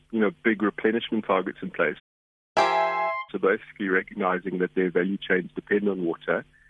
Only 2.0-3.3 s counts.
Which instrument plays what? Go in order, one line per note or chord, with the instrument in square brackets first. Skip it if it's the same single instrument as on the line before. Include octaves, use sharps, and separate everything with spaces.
[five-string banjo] F3 G4 A#4 [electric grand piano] E5 G#5 [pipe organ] C6